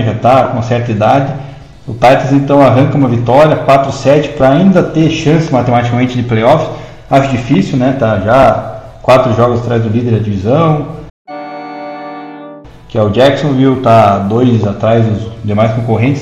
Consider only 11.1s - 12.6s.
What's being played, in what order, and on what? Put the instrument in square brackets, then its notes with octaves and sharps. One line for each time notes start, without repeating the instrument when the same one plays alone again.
[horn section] D#3 G3 A#3 D4 [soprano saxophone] F#5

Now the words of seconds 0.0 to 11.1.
já está com certa idade. O Titans então arranca uma vitória, 4-7, para ainda ter chance matematicamente de playoffs. Acho difícil, né? Tá já quatro jogos atrás do líder da divisão,